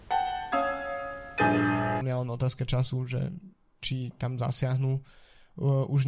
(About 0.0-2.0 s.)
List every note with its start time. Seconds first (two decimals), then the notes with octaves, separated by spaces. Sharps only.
0.11 F#5 G5 A5
0.52 C#4 F5 D#6 E6 G#6
1.38 A#1 G2 G#4 G6 A6 D#7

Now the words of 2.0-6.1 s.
mňa len otázka času, že či tam zasiahnu. Už